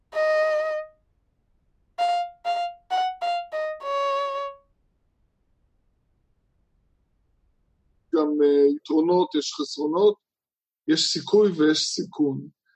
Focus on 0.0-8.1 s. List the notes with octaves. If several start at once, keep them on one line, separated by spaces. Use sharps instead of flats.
D#5
F5
F5
F#5
F5
D#5
C#5